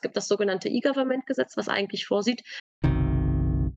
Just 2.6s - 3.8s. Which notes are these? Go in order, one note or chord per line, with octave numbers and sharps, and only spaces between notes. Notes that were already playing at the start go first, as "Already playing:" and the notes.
F#1 B1 C3 D#3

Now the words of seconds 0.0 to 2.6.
gibt das sogenannte E-Government-Gesetz, was eigentlich vorsieht,